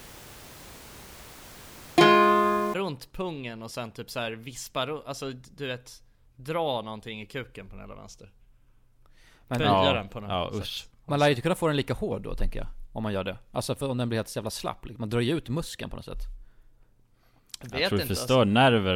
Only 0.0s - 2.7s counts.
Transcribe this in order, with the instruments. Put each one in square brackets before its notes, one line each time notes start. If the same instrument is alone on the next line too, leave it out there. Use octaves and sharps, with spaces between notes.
[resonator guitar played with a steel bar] G#3 F4